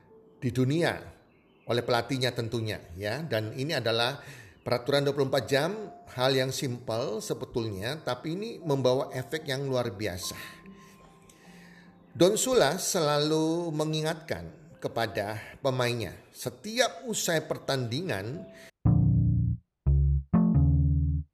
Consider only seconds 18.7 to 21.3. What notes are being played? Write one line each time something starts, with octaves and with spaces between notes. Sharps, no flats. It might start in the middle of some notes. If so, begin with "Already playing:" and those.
D#1 A#1 F2 D3
C#2
F3 A3
D#2 C#3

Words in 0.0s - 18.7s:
di dunia. Oleh pelatihnya tentunya ya. Dan ini adalah peraturan 24 jam hal yang simpel sebetulnya. Tapi ini membawa efek yang luar biasa. Don Sula selalu mengingatkan kepada pemainnya setiap usai pertandingan